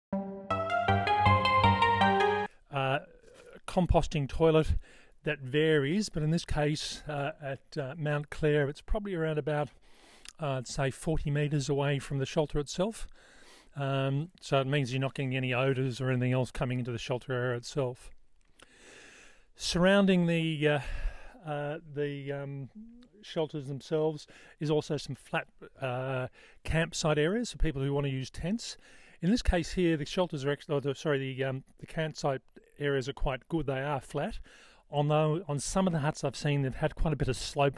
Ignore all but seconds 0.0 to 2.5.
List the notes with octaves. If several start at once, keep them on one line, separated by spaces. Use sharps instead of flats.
G3
G2 E5
F5
G2 G4 G5
G#4 G#5
G2 C5 C6
C5 C6
G2 A#4 A#5
A#4 A#5
G3 G4 G5
G#4 G#5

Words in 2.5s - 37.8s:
uh, composting toilet that varies, but in this case uh, at uh, Mount Clare, it's probably around about, uh, say, 40 metres away from the shelter itself. Um, so it means you're not getting any odours or anything else coming into the shelter area itself. surrounding the uh, uh, the um, shelters themselves is also some flat uh, campsite areas for people who want to use tents. In this case here, the shelters are actually, oh, sorry, the um, the campsite areas are quite good. They are flat, although on some of the huts I've seen they've had quite a bit of slope